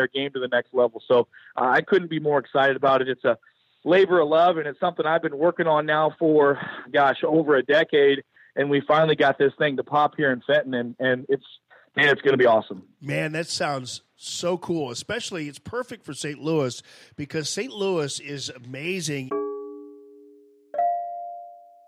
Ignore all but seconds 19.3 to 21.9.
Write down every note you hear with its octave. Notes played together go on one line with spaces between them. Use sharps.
D4 G#4
D5 F5